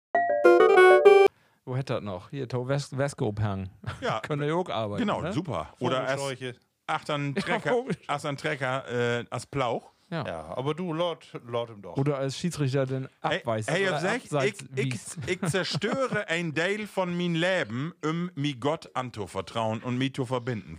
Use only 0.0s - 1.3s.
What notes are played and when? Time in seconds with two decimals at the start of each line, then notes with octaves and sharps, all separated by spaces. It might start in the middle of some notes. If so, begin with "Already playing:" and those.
0.15 F5
0.30 D5
0.44 F4 B4
0.60 F#4 A4
0.69 G4
0.74 F#4 F#5
0.90 D5
1.05 G4 G#4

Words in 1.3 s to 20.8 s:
wo hätte das noch? Hier, to West Westcope hang. Ja. Können wir ja auch arbeiten. Genau, ne? super. Oder als Vogelscheuche. achtern Trecker, Vogel- achtern Trecker äh, als Plauch. Ja. Ja, aber du, laut, laut ihm doch. Oder als Schiedsrichter den Hey, abweist. hey, ich, sag, ich, ich, ich zerstöre ein Teil von mein Leben, um mi Gott anzuvertrauen und mi zu verbinden.